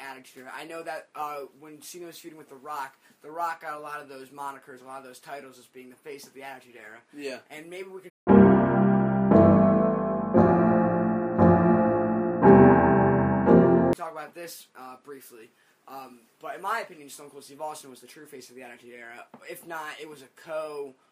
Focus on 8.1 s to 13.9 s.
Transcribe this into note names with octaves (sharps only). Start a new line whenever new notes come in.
C2 C3 G3 A#3 F4
G1 G2 E3 A3 E4
A#1 A2 F3
A#1 A2 F3
F1 E2 C3 G3
F2 C3 F3 A#3